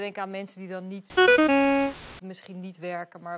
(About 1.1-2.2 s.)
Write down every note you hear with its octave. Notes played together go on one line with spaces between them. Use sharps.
F#4
B4
D#4
C#4